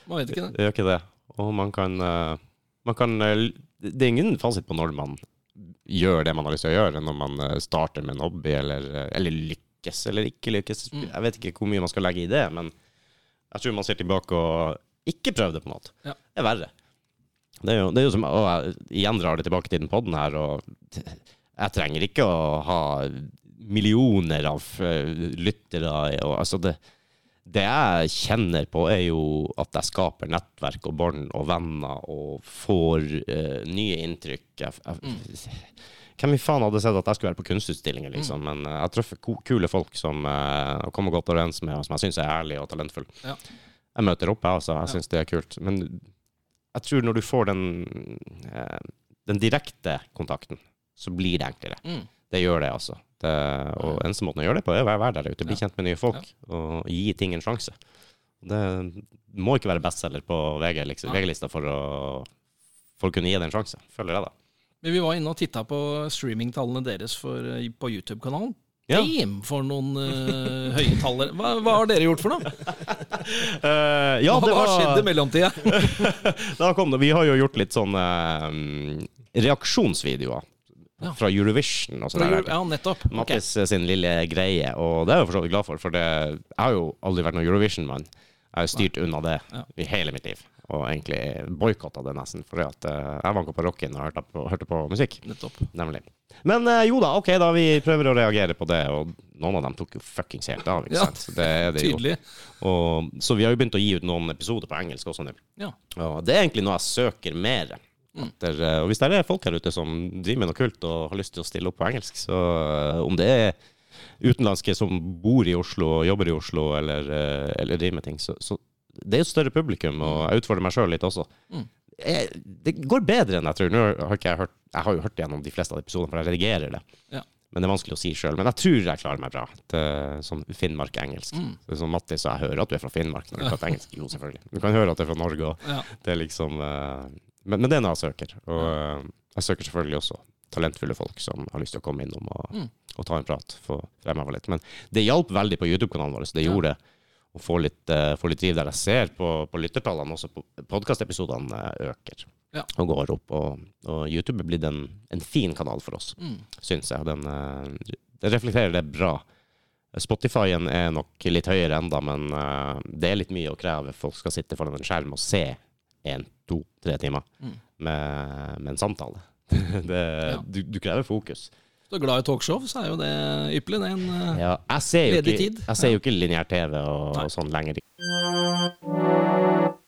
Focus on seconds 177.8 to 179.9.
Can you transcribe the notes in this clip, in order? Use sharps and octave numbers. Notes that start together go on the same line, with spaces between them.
F3 G6
E3 F#3 D4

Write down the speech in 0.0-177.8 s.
man vet ikke det. Det gjør ikke det. Og man kan, eh, man kan eh, Det er ingen fasit på når man gjør det man har lyst til å gjøre, når man eh, starter med en hobby, eller, eh, eller lykkes eller ikke lykkes. Mm. Jeg vet ikke hvor mye man skal legge i det, men jeg tror man ser tilbake og ikke prøver det på noe. Ja. Det er verre. Det er jo, det er jo som Og jeg igjen drar det tilbake til den poden her, og jeg trenger ikke å ha millioner av eh, lyttere. Og, altså det, det jeg kjenner på, er jo at jeg skaper nettverk og bånd og venner og får uh, nye inntrykk. Jeg, jeg, Hvem i faen hadde sett at jeg skulle være på kunstutstillinger, liksom? Men uh, jeg treffer kule folk som uh, kommer godt overens med, og som jeg syns er ærlige og talentfulle. Ja. Jeg møter opp, jeg, altså. Jeg syns det er kult. Men jeg tror når du får den, uh, den direkte kontakten, så blir det enklere. Mm. Det gjør det, altså. Det, og eneste måten å gjøre det på, er å være der ute, bli kjent med nye folk og gi ting en sjanse. Det må ikke være bestselger på VG, liksom, VG-lista for, å- for å kunne gi det en sjanse, føler jeg da. Men vi var inne og titta på streamingtallene deres for, eh, på YouTube-kanalen. Ja. Damn, for noen uh, høye tall. Hva, hva har dere gjort for noe? uh, ja, hva det har skjedd i mellomtida? da kom det, vi har jo gjort litt sånne uh, reaksjonsvideoer Ja. fra Eurovision og sånn. der. Ja, nettopp. Mattis okay. sin lille greie, og det er jeg for så vidt glad for. For det, jeg har jo aldri vært noen Eurovision-mann. Jeg har styrt unna det Ja. i hele mitt liv. Og egentlig boikotta det nesten, for jeg vanka på rocken og hørte på, hørte på musikk. Nettopp. Nemlig. Men eh, jo da, ok, da vi prøver å reagere på det, og noen av dem tok jo fuckings helt av, ikke Ja, sant? Så det er det jo. Tydelig. Og, så vi har jo begynt å gi ut noen episoder på engelsk også nå. Ja. Og det er egentlig noe jeg søker mer etter. eh, Og hvis det er folk her ute som driver med noe kult og har lyst til å stille opp på engelsk, så eh, om det er utenlandske som bor i Oslo og jobber i Oslo eller, eh, eller driver med ting, så, så det er jo et større publikum, og jeg utfordrer meg sjøl litt også. Mm. Jeg, det går bedre enn jeg tror. Nå har ikke jeg hørt Jeg har jo hørt gjennom de fleste av episodene, for jeg redigerer det. Ja. Men det er vanskelig å si sjøl. Men jeg tror jeg klarer meg bra til som Finnmark-engelsk. Mm. Så Som Mattis jeg hører at du er fra Finnmark når du prater engelsk. Jo, selvfølgelig. Du kan høre at du er fra Norge òg. Ja. Det er liksom eh, men, men det er noe jeg søker. Og eh, jeg søker selvfølgelig også talentfulle folk som har lyst til å komme innom og, Mm. og ta en prat. For fremheva litt. Men det hjalp veldig på YouTube-kanalen vår. Så det gjorde å få litt, uh, få litt driv der. Jeg ser på, på lyttertallene også, på podkastepisodene øker Ja. og går opp. Og, og YouTube er blitt en, en fin kanal for oss, Mm. syns jeg. Den, eh, det reflekterer det bra. Spotify-en er nok litt høyere enda, men eh, det er litt mye å kreve. Folk skal sitte foran en skjerm og se én, to, tre timer Mm. med, med en samtale. det, Ja. du, du krever fokus. Du er glad i talkshow, så er jo det ypperlig. Det er en eh, Ja, jeg ser jo Ledig ikke, tid. jeg ser jo ikke lineær-TV og, og sånn lenger.